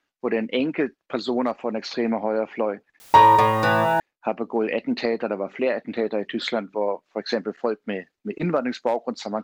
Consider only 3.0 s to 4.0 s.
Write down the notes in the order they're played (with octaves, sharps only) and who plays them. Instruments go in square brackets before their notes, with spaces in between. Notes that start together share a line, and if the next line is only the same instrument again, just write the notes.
[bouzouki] A2 [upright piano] A#5
[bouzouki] A2
E3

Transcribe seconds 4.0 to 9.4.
har begået attentater. Der var flere attentater i Tyskland, hvor for eksempel folk med, med indvandringsbaggrund, som man